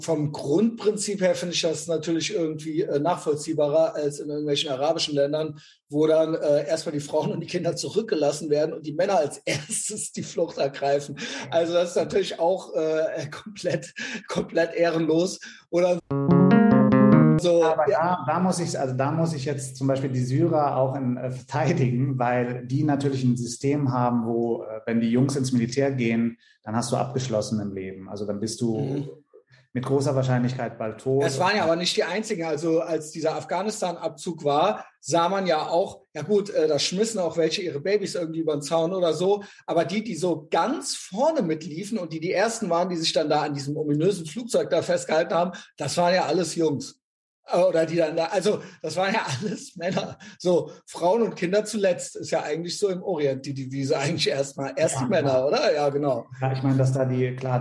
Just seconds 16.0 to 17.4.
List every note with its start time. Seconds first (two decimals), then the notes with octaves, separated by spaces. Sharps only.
16.11 C#3
16.28 C#3 F3
16.40 F#3
16.51 G#3 A#3
16.71 C3
16.92 C3
17.00 G#3
17.12 D#3 A#3